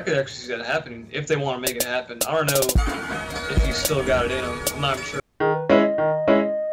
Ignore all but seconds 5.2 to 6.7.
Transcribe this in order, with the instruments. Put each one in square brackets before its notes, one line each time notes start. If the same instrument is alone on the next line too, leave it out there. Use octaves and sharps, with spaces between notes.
[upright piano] D#3 [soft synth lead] G#4
[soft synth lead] B4
[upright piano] G#3 C#4 E4 [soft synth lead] B4
[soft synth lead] C#5
D#5
[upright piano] D#3
G#3 C#4 E4